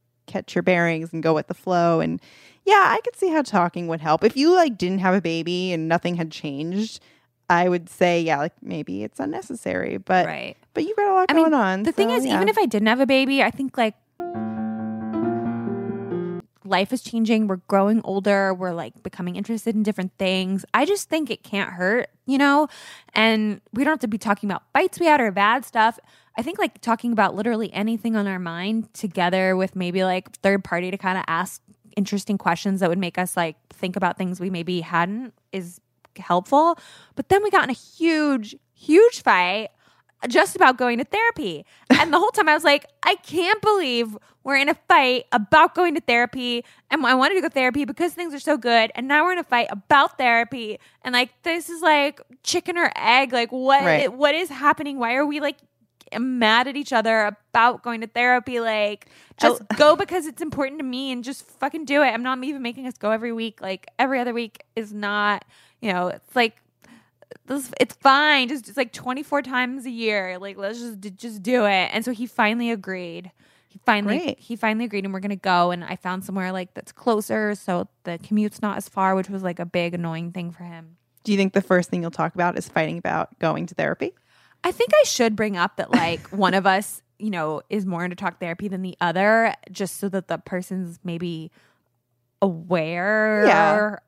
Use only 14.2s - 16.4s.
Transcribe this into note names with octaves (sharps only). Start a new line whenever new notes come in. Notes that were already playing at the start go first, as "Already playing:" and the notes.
Already playing: F4
A2
A2
A2
A2
E4
A#2 F4
A#2
G3
G3
F3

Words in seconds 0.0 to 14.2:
catch your bearings and go with the flow. And yeah, I could see how talking would help. If you like didn't have a baby and nothing had changed, I would say, yeah, like maybe it's unnecessary. But, Right. but you got a lot I going mean, on. The thing is, yeah. even if I didn't have a baby, I think like